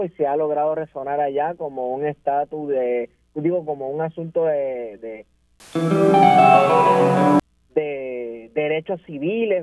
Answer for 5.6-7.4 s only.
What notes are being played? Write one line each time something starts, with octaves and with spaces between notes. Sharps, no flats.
E3
G3
F#2
G5
C#3 F#5
C#3 E5
A3 C#5
F#3 B4
F#3
C#3
D3